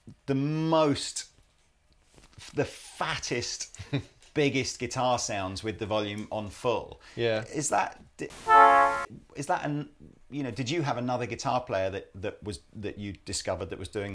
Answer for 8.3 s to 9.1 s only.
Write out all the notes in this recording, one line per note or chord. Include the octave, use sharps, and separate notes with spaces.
C#4 F4 A4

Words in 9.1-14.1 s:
is that an you know? Did you have another guitar player that that was that you discovered that was doing